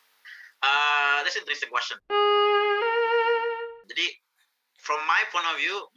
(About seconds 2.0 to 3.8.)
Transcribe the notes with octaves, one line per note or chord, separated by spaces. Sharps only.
G#4
A#4